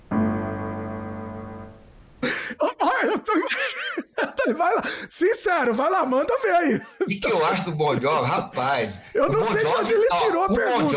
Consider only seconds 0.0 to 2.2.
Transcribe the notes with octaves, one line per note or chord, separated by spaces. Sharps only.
G1 A2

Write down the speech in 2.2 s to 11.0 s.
eu tô... vai lá. Sincero, vai lá, manda ver aí. O que, que, eu acho do Bon Jovi? Rapaz. Eu não bon sei de onde ele tirou ó, a pergunta.